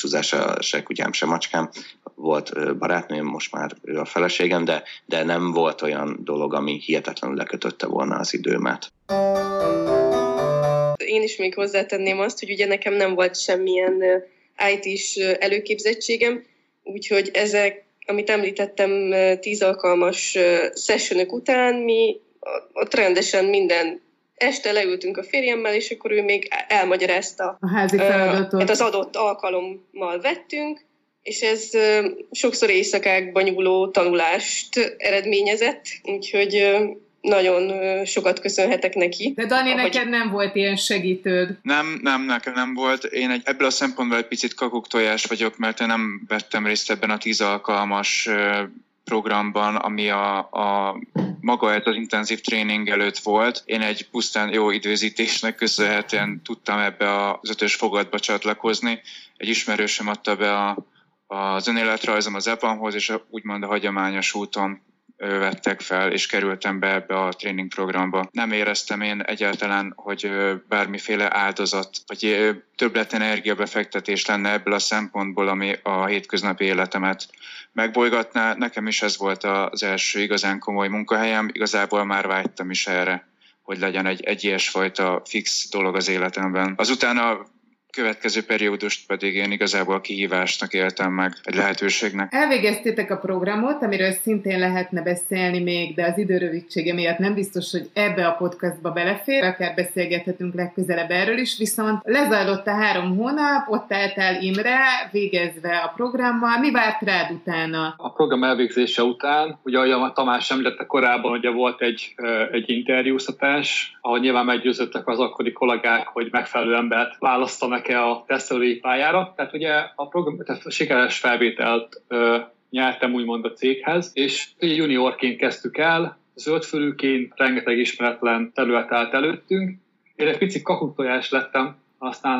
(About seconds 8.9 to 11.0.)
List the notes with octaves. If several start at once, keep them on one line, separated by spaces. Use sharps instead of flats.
G3
D4
E3
C3
B3
D3
D3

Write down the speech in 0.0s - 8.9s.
tudása se kutyám, se macskám, volt barátnőm, most már ő a feleségem, de, de nem volt olyan dolog, ami hihetetlenül lekötötte volna az időmet.